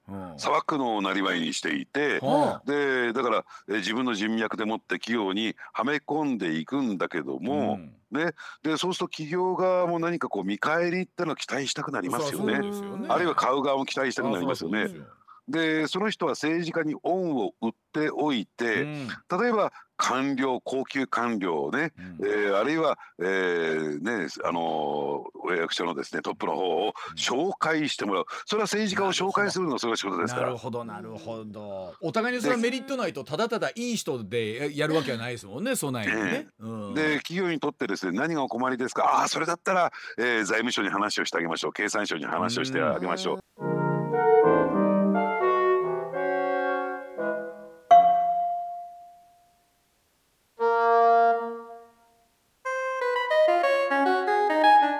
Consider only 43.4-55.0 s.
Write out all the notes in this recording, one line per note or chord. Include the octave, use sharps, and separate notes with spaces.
D3 F3 G#3 A#3 A#4
A4 A#4 F#5
A1 E2 D#3 E3 D4 C5
G3 D#4 D5
A4 F5
B2 F#4
C3 E3
C#4 F#4 C5 C#5
E3 G#3
F5 C#6
A#3
C5
B4
B5
D#5
F4
C#5
C#4
F#4
G#4
D#4
G#5
D4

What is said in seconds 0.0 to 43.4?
うん。砂漠のをなりわいにしていて、はでだからえー自分の人脈でもって企業にはめ込んでいくんだけどあも、ん。ね。でそうすると企業側も何かこう見返りってのを期待したくなりますよそうね。ですよね。あるいは買う側も期待したくなりますよね。あそう。ですよでその人は政治家に恩を売っておいて、うん。例えば官僚高級官僚をね、うん。えーあるいは、えーねあのーお役所のですねトップの方を紹介してもらう。それは政治家を紹介するのがそれが仕事ですから。なる。ほどなるほど。お互いにそれはメリットないとただただいい人でやるわけはないですもんねそないにね。うん。で企業にとってですね何がお困りですか？ああーそれだったら、えー財務省に話をしてあげましょう。経産省に話をしてあげましょう。